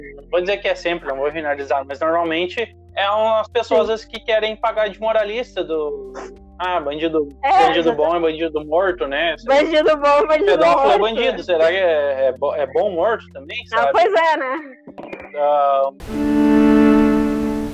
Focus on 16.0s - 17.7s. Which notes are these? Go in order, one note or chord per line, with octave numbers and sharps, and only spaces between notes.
A3 D4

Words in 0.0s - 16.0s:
não vou dizer que é sempre não vou finalizar mas normalmente é umas pessoas que querem pagar de moralista do ah, bandido, é, bandido bom é bandido morto, né? Bandido bom, bandido Pedófilo é bandido, será que é, é, é bom morto também, ah, sabe? Ah, pois é, né? Uh,